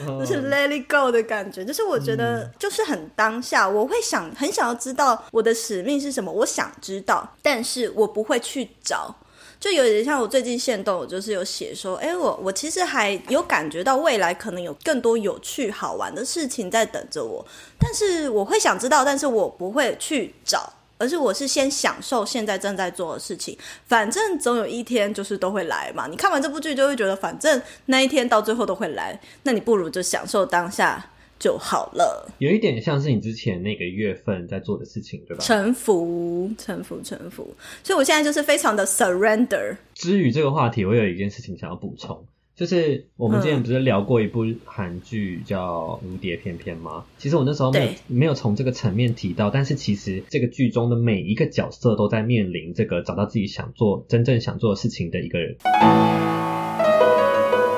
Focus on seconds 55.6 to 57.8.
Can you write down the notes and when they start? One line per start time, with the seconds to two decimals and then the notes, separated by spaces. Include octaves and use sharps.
55.65 F#5
55.74 G#5
55.81 A1 A2 E3 A5
56.79 E5
56.84 D#5
57.00 B4
57.18 C#5
57.34 C#5
57.52 B4